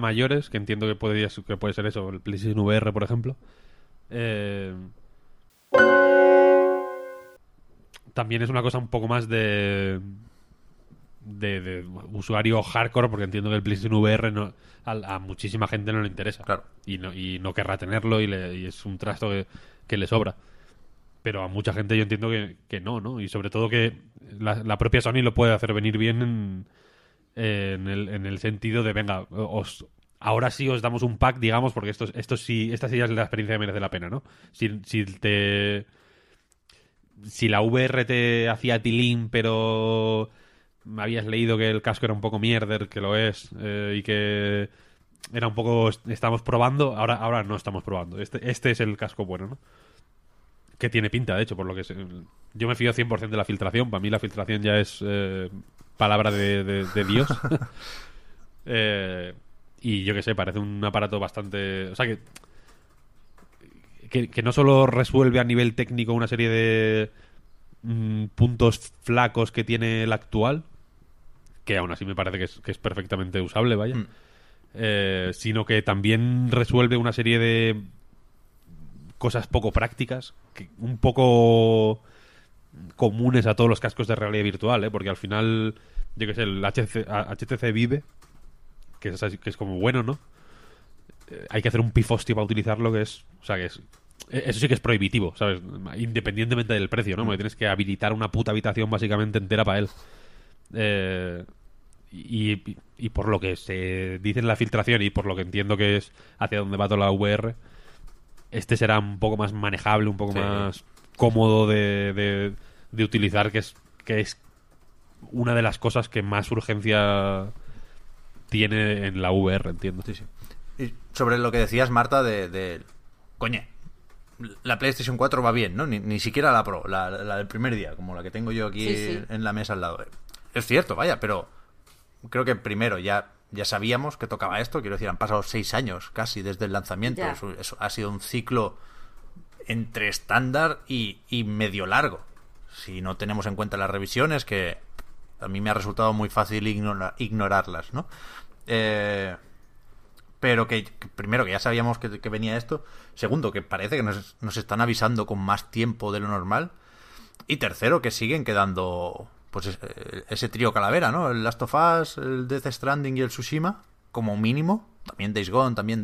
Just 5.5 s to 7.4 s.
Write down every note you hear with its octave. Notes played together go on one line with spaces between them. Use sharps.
C#4 F#4 C5 F#6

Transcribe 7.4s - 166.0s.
también es una cosa un poco más de, de, de usuario hardcore, porque entiendo que el PlayStation VR no, a, a muchísima gente no le interesa. Claro. Y no, y no querrá tenerlo y, le- y es un trasto que, que le sobra. Pero a mucha gente yo entiendo que, que no, ¿no? Y sobre todo que la, propia Sony lo puede hacer venir bien en, en, el, en el sentido de, venga, os, ahora sí os damos un pack, digamos, porque esto, esto sí, esta sí ya es la experiencia que merece la pena, ¿no? Si, si te... Si la VR te hacía tilín, pero me habías leído que el casco era un poco mierder, que lo es, eh, y que era un poco... Estamos probando, ahora, ahora no estamos probando. Este, este es el casco bueno, ¿no? Que tiene pinta, de hecho, por lo que... Se, yo me fío 100% de la filtración. Para mí la filtración ya es eh, palabra de, de- de Dios. Eh, y yo que sé, parece un aparato bastante... O sea, que, que, que no solo resuelve a nivel técnico una serie de mm, puntos flacos que tiene el actual, que aún así me parece que es, que es perfectamente usable, vaya, Mm. eh, sino que también resuelve una serie de cosas poco prácticas, que un poco comunes a todos los cascos de realidad virtual, ¿eh? porque al final, yo que sé, el HC, HTC Vive, que es, que es como bueno, ¿no? Eh, hay que hacer un pifosti para utilizarlo, que es, o sea, que es, eh, eso sí que es prohibitivo, ¿sabes? Independientemente del precio, ¿no? Porque tienes que habilitar una puta habitación básicamente entera para él. Eh, y, y- y por lo que se dice en la filtración y por lo que entiendo que es hacia dónde va toda la VR, este será un poco más manejable, un poco Sí. más cómodo de, de- de utilizar, que es, que es una de las cosas que más urgencia tiene en la VR, entiendo. Sí, sí. Y sobre lo que decías, Marta, de, de... Coño, la PlayStation 4 va bien, ¿no? Ni, ni siquiera la Pro, la, la del primer día, como la que tengo yo aquí Sí, sí. en la mesa al lado. Es cierto, vaya, pero creo que primero ya, ya sabíamos que tocaba esto. Quiero decir, han pasado seis años casi desde el lanzamiento. Eso, eso ha sido un ciclo entre estándar y, y medio largo. Si no tenemos en cuenta las revisiones, que a mí me ha resultado muy fácil ignora- ignorarlas, ¿no? Eh, pero que, que primero que ya sabíamos que, que venía esto. Segundo, que parece que nos, nos están avisando con más tiempo de lo normal. Y tercero, que siguen quedando pues es- eh, ese trío calavera, ¿no? El Last of Us, el Death Stranding y el Tsushima, como mínimo. También Days Gone, también